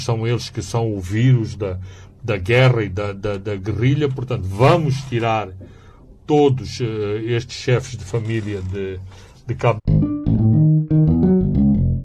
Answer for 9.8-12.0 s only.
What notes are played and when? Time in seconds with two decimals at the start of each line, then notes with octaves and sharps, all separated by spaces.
9.87 G#1
10.02 D4
10.26 A1
10.39 A2
10.53 D#3
10.91 D#3
11.07 E2
11.23 F#3
11.41 G1
11.55 C#2
11.74 F1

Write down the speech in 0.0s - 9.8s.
são eles que são o vírus da, da guerra e da, da, da guerrilha, portanto, vamos tirar todos eh, estes chefes de família de, de Cabo